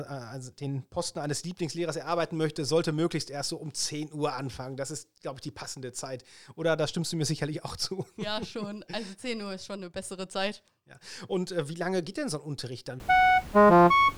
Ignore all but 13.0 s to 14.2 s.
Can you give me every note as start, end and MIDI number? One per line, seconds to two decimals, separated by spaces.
13.09 13.37 78
13.55 13.69 56
13.70 13.87 53
13.90 14.08 85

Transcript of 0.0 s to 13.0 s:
äh, also den Posten eines Lieblingslehrers erarbeiten möchte, sollte möglichst erst so um 10 Uhr anfangen. Das ist, glaube ich, die passende Zeit. Oder da stimmst du mir sicherlich auch zu. Ja, schon. Also 10 Uhr ist schon eine bessere Zeit. Ja. Und äh, wie lange geht denn so ein Unterricht dann?